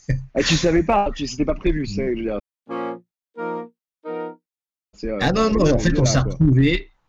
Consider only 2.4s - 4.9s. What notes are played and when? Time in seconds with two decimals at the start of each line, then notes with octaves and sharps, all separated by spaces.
2.67 A#2 F3 A#3 C#4
3.37 F3 A#3 D#4 A#4
4.05 F3 B3 D#4 A#4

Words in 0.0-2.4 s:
Ah, tu savais pas, tu c'était pas prévu, c'est ça que je veux dire.